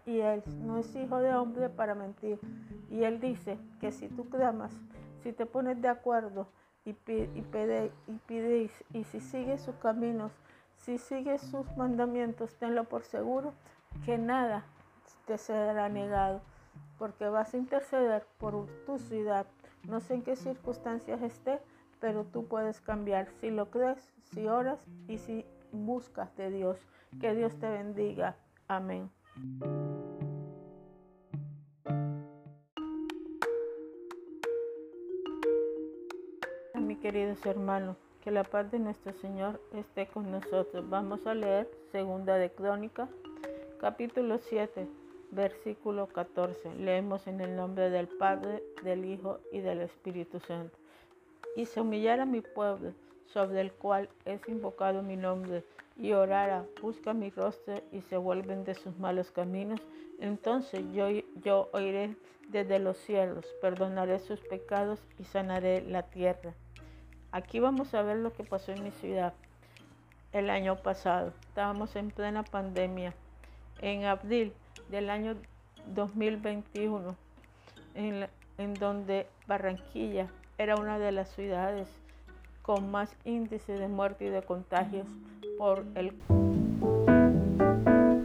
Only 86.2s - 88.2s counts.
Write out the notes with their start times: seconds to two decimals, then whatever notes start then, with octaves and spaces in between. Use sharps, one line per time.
86.30 G2 G3 E4
86.56 A1
86.82 A2 A3 G4
87.07 E1 B3 E4
87.34 E2 E3 G3 E4
87.60 A2 D4 G4
87.86 A3 B3 D4 E4 A4